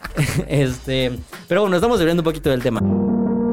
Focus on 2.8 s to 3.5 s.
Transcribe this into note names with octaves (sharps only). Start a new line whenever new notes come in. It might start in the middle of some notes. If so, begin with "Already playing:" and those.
Already playing: G2 F3
A#3
A#3
A#3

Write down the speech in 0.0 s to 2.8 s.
este, pero bueno, estamos hablando un poquito del tema.